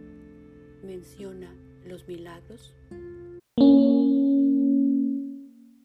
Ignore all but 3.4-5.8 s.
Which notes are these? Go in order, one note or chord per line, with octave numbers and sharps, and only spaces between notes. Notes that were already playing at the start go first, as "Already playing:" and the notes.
A#3 C#4